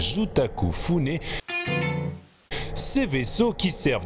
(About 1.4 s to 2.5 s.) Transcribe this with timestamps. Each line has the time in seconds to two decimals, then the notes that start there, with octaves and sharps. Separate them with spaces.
1.50 F4
1.66 F2 D3 F#3 B3 F4
1.83 A4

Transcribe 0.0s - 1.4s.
Jutaku Fune,